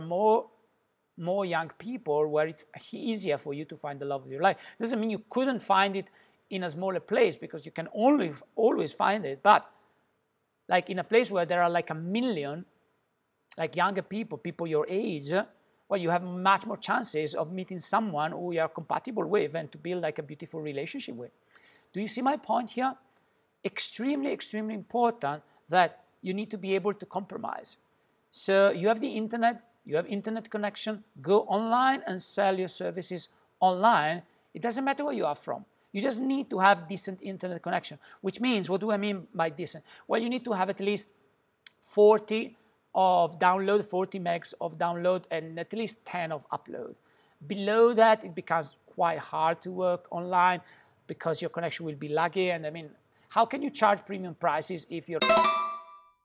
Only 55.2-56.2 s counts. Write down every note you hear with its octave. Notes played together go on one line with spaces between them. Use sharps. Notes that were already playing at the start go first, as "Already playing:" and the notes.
C5
E5
B5
D6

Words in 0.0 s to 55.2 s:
more more young people where it's easier for you to find the love of your life. Doesn't mean you couldn't find it in a smaller place because you can only always find it, but like in a place where there are like a million like younger people, people your age, well, you have much more chances of meeting someone who you are compatible with and to build like a beautiful relationship with. Do you see my point here? Extremely, extremely important that you need to be able to compromise. So you have the internet, you have internet connection, go online and sell your services online. It doesn't matter where you are from. You just need to have decent internet connection, which means, what do I mean by decent? Well, you need to have at least 40 of download, 40 megs of download, and at least 10 of upload. Below that, it becomes quite hard to work online because your connection will be laggy. And I mean, how can you charge premium prices if you're